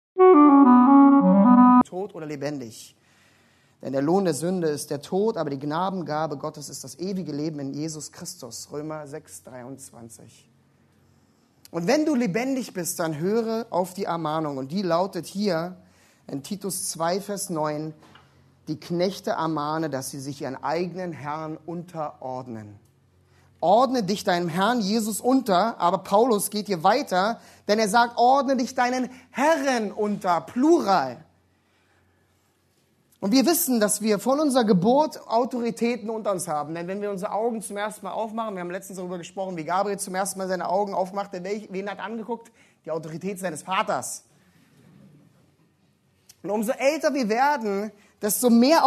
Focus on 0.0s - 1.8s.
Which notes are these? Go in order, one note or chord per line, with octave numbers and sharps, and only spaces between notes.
F#4
D4
C#4
B3
C#4
C#4
F#3
G3
B3
B3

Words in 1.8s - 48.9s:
tot oder lebendig? Denn der Lohn der Sünde ist der Tod, aber die Gnadengabe Gottes ist das ewige Leben in Jesus Christus. Römer 6, 23. Und wenn du lebendig bist, dann höre auf die Ermahnung. Und die lautet hier in Titus 2, Vers 9, die Knechte ermahne, dass sie sich ihren eigenen Herrn unterordnen ordne dich deinem Herrn Jesus unter, aber Paulus geht hier weiter, denn er sagt, ordne dich deinen Herren unter, plural. Und wir wissen, dass wir von unserer Geburt Autoritäten unter uns haben. Denn wenn wir unsere Augen zum ersten Mal aufmachen, wir haben letztens darüber gesprochen, wie Gabriel zum ersten Mal seine Augen aufmachte, wen hat angeguckt? Die Autorität seines Vaters. Und umso älter wir werden, desto mehr